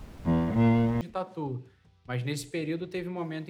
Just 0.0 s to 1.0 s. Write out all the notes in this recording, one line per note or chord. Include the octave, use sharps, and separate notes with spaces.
E2
A#2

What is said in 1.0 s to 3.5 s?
de tatu. Mas nesse período teve um momento